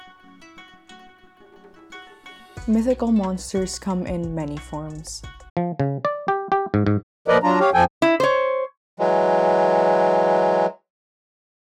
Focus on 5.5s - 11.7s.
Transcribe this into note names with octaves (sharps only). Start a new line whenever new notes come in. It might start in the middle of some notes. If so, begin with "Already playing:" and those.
F3
C#3
D5
G4
G4
G#2
G#2
A#2 F3 A#4 B4 D5 D#5
F#3 D4 F4 A#5
G4 C#5 F5
F2 F3 A4 G5 G#5
E4
C5 C#5
E3 F#3 G#3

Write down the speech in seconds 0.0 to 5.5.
Mythical monsters come in many forms.